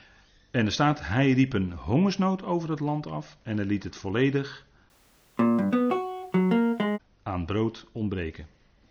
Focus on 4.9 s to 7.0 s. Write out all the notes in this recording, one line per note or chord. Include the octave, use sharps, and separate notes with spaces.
A#2
G2
B3
F#4
F#3
A#3
G#3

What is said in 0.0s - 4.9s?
En er staat, hij riep een hongersnood over het land af en hij liet het volledig